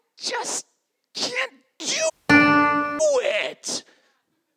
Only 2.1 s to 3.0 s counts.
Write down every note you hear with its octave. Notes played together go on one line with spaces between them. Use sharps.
D4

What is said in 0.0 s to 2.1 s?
just can't do